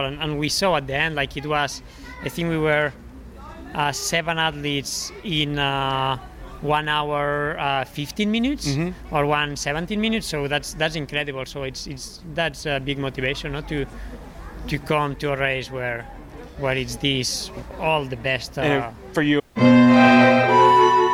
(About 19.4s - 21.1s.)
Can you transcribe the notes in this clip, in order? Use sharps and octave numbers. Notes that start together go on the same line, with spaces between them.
B2 C5
D#5 E5 G5
F#4 A4 B5